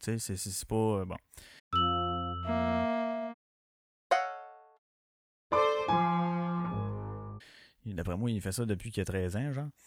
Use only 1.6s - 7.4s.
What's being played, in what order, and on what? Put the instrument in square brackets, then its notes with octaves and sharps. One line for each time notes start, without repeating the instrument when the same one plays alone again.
[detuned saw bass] F2 [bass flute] F3 [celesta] E6 F#7
[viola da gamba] A#3 [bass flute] E5
[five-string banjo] A4 C#5 D#5 F5 F#5
[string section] A4 C5 [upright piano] D5 C6 D6
[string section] F3 [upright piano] G#5
[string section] G#1